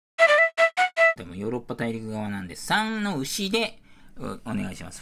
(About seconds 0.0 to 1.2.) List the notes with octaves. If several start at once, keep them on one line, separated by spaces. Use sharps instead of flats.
E5
D5
E5
E5
F#5
E5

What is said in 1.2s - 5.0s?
多分ヨーロッパ大陸側なんで、3の牛で、お願いします。